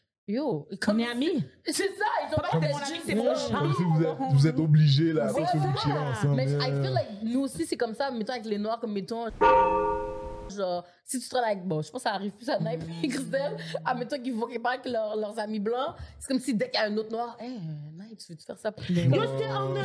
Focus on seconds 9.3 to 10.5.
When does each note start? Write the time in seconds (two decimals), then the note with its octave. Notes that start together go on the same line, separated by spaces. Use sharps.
9.41 E4 G#4 C5 A5 A#5 D6